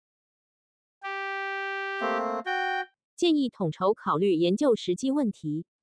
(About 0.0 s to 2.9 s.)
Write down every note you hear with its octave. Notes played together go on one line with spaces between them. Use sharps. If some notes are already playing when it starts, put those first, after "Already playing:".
G4
A3 A#3 C4
F#4 G5